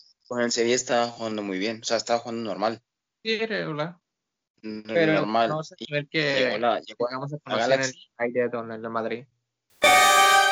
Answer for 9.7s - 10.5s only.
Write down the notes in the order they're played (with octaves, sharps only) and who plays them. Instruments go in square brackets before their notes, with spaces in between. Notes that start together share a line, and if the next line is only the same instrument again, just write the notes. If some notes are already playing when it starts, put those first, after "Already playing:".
[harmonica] G4 G#4 D#5 [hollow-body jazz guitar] D5 F#5 [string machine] G5 G6